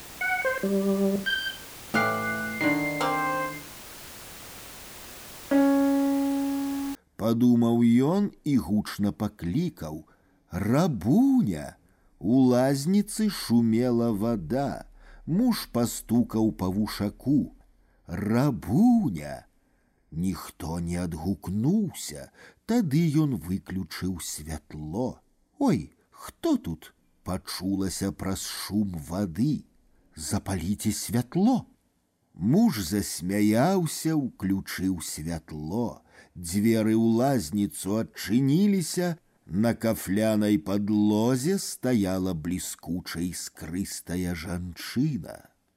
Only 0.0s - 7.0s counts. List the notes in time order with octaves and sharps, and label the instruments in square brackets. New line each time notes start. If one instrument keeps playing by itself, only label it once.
[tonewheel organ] F#5
C5
G3
G6
[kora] A2 E3 [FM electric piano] A3 F#6 C7 [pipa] G4 F5
[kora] D3 D#3 [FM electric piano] C7
[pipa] A#3 C4 [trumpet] C5
[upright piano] C#4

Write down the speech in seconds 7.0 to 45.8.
падумаў ён і гучна паклікаў: Рабуня! У лазніцы шумела вода, муж пастукаў па вушаку. Рабуня! Ніхто не адгукнуўся, тады ён выключыў святло. Ой, хто тут? Пачулася праз шум вады. Запаліце святло. Муж засмяяўся, уключыў святло. Дзверы ў лазніцу адчыніліся, на кафлянай падлозе стаяла бліскуча іскрыстая жанчына.